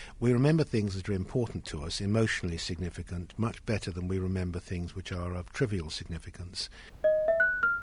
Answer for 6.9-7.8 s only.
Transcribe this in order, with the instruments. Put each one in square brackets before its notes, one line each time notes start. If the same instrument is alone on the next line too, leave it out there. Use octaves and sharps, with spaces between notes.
[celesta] D#5
E5
F#6
F6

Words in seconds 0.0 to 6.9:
We remember things that are important to us, emotionally significant, much better than we remember things which are of trivial significance.